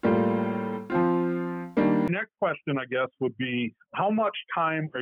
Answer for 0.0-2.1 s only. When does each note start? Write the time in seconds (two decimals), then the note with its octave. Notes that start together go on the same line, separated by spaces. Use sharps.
0.03 A2 G3 A#3 F4
0.90 F3 C4 F4
1.77 D#3 G3 A#3 D4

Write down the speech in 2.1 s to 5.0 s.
next question, I guess, would be how much time are